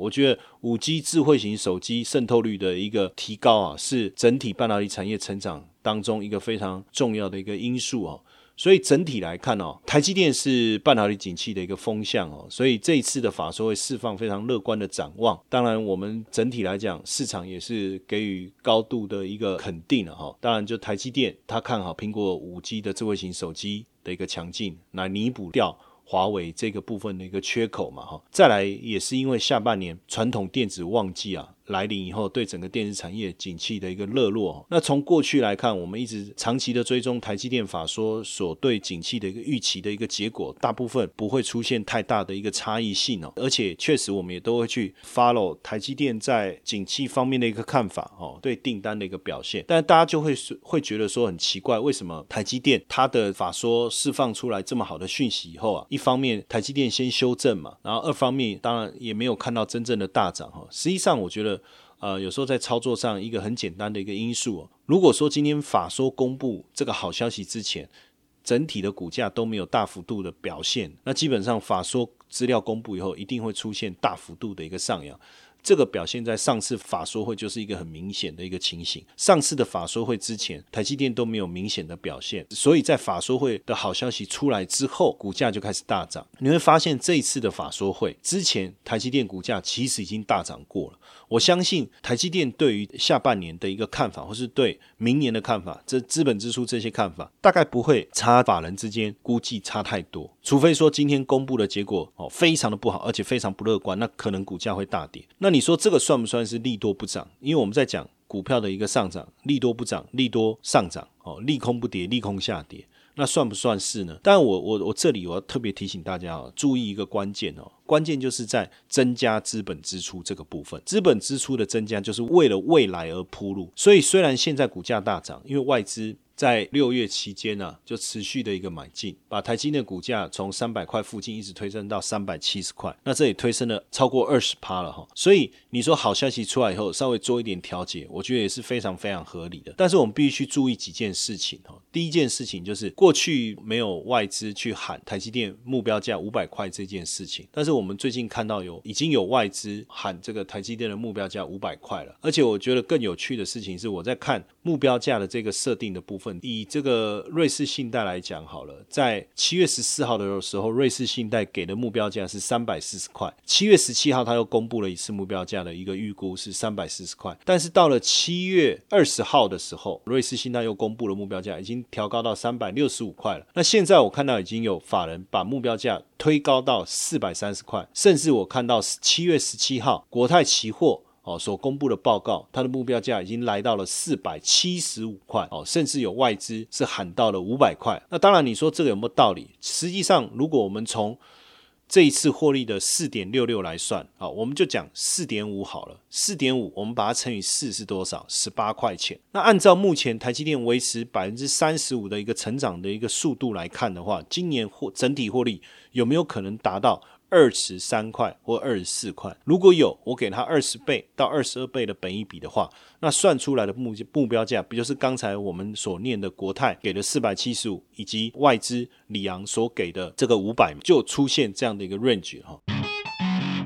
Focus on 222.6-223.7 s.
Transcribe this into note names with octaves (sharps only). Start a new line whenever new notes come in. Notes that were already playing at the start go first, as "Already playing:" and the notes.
G#2 C#3
G#4
A5
F#3 B3
F#2 C#3